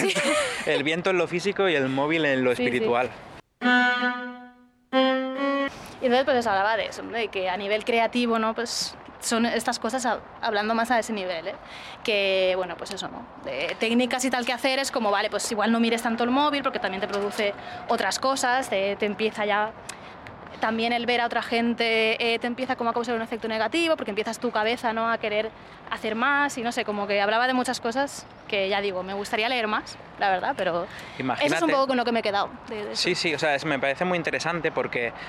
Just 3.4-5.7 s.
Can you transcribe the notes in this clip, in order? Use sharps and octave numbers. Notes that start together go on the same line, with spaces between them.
B3
C4
C#4